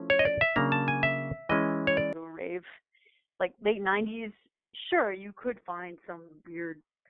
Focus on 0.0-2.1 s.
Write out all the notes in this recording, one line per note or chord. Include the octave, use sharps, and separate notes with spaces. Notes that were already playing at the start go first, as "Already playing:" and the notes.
Already playing: F3 A3 C#4 E4
C#5
D#5
D5
E5
C#3 F#3 A#3 D4 A#5
A5
G#5
E5
E3 G#3 C#4 E4 D#5
C#5
D5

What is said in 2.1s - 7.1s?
to a rave. Like late '90s, sure you could find some weird